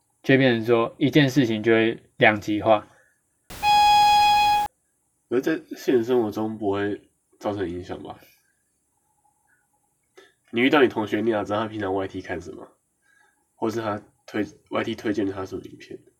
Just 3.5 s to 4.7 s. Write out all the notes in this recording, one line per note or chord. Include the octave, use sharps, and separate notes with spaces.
G#5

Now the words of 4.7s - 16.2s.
而在现实生活中不会造成影响吧？你遇到你同学，你哪知道他平常 YT 看什么，或是他推 YT 推荐他什么影片？